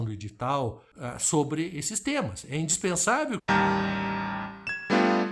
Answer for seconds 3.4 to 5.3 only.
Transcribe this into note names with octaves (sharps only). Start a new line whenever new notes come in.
A1 D#2 G3 A#5 F6 G6
G#6 E7
G3 A3 B3 D4 F4 G4